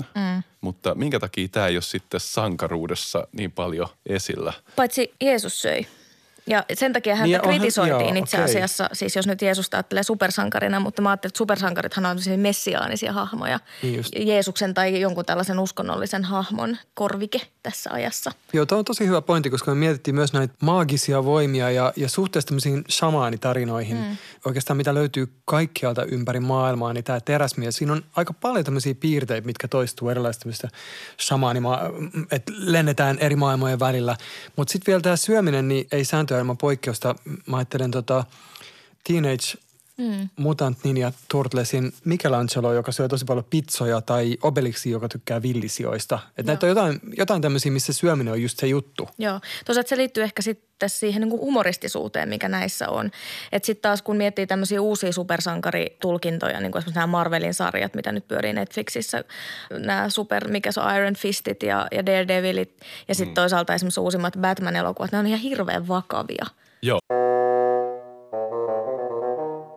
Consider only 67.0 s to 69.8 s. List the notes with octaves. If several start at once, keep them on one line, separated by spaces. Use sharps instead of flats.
B2
A2
A#2
A2
C3
B2
A#2
B2
D#3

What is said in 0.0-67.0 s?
Mm. Mutta minkä takia tämä ei ole sitten sankaruudessa niin paljon esillä? Paitsi Jeesus söi. Ja sen takia häntä niin, kritisoitiin onhan, itse okay. asiassa, siis jos nyt Jeesusta ajattelee supersankarina, mutta mä ajattelin, että supersankarithan on siis messiaanisia hahmoja. Niin Jeesuksen tai jonkun tällaisen uskonnollisen hahmon korvike tässä ajassa. Joo, tämä on tosi hyvä pointti, koska me mietittiin myös näitä maagisia voimia ja, ja suhteessa tämmöisiin shamaanitarinoihin. Mm. Oikeastaan mitä löytyy kaikkialta ympäri maailmaa, niin tämä teräsmies, siinä on aika paljon tämmöisiä piirteitä, mitkä toistuu erilaisista shamaanima, että lennetään eri maailmojen välillä. Mutta sitten vielä tämä syöminen, niin ei sääntö sääntöä ilman poikkeusta. Mä ajattelen tota Teenage Mm. Mutant Ninja Turtlesin Michelangelo, joka syö tosi paljon pizzoja, tai Obelixi, joka tykkää villisioista. Että näitä on jotain, jotain tämmöisiä, missä syöminen on just se juttu. Joo. Tosiaan se liittyy ehkä sitten siihen niin kuin humoristisuuteen, mikä näissä on. Että sitten taas kun miettii tämmöisiä uusia supersankaritulkintoja, niin kuin esimerkiksi nämä Marvelin sarjat, mitä nyt pyörii Netflixissä, nämä super, mikä se on Iron Fistit ja, ja Daredevilit, ja sitten mm. toisaalta esimerkiksi uusimmat Batman-elokuvat, ne on ihan hirveän vakavia– Joo.